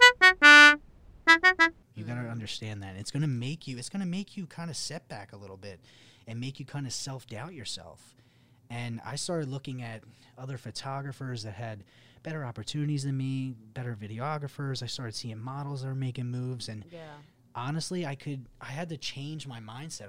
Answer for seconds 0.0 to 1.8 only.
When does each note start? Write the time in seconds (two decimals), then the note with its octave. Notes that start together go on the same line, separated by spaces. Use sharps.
0.01 B4
0.22 F#4
0.43 D4
1.28 E4
1.44 F#4
1.59 E4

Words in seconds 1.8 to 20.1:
You got to mm. understand that. It's going to make you it's going to make you kind of set back a little bit and make you kind of self-doubt yourself and I started looking at other photographers that had better opportunities than me, better videographers. I started seeing models that were making moves, and Yeah. honestly, I could I had to change my mindset.